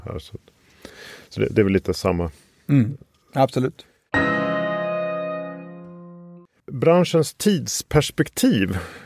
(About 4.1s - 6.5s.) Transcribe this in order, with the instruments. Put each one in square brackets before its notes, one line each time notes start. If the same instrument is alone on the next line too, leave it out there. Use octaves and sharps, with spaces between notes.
[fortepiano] C#3 E3 G#3 [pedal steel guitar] F3 E6 [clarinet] D#5 [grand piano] A#6